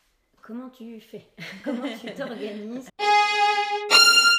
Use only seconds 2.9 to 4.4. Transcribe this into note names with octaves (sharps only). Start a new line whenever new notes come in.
G#4
F6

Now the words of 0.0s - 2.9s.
Comment tu fais? Comment tu t'organises?